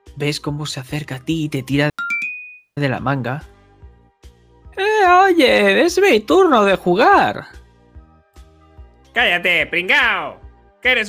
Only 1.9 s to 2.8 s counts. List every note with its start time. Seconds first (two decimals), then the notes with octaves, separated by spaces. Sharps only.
1.99 F6
2.10 D7
2.22 D#7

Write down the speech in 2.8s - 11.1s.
de la manga. ¡Eh, oye! ¡Es mi turno de jugar! ¡Cállate, pringao! ¡Que eres